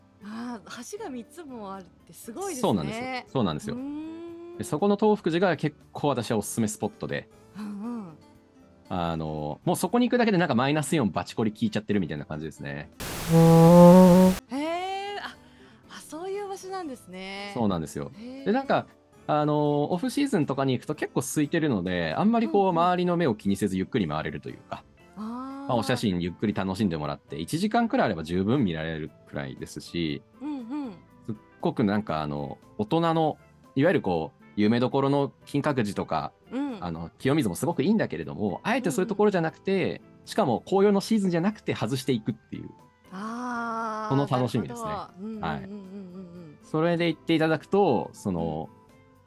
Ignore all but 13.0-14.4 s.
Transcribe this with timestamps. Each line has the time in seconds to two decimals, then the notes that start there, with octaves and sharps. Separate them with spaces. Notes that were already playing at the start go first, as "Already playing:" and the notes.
13.24 E3
13.69 F3
13.93 F#3
14.08 F3
14.14 F#3